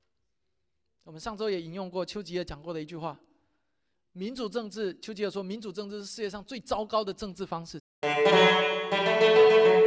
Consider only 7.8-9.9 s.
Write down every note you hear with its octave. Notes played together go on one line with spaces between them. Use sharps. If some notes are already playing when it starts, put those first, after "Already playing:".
D3
G3
F#3
G3
A3
A3
B3
A3
F#3